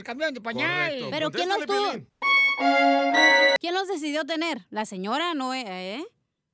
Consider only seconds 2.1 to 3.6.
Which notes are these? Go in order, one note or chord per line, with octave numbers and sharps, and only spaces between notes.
C#6
C#4 F5
D#4 C#5 F#5 B6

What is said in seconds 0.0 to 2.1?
cambiaban de pañal. Correcto. Pero ¿quién los, tuvo.